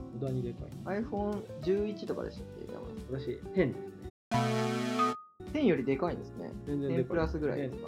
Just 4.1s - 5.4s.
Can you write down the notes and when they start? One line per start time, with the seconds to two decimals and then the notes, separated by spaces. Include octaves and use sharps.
4.31 B2 A3 F5 B5
4.99 D#6